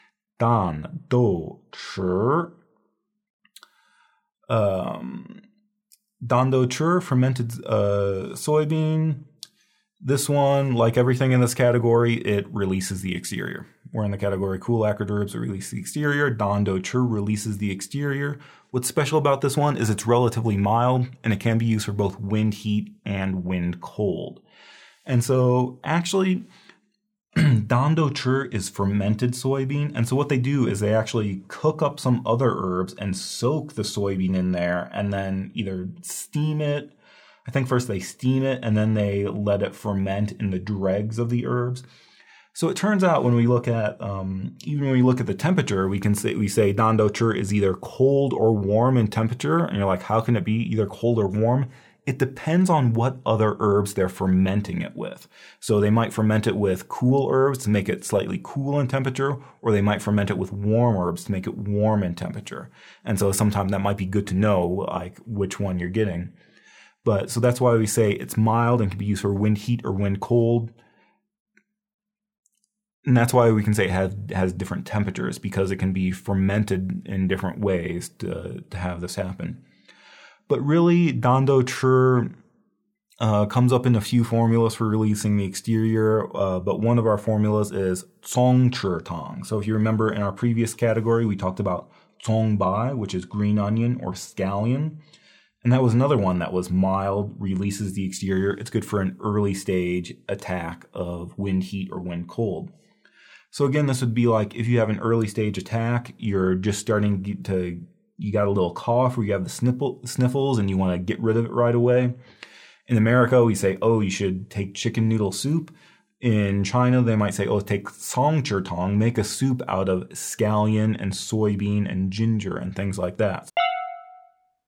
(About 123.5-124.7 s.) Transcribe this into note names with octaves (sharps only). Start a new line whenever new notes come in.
F5 F#5 E6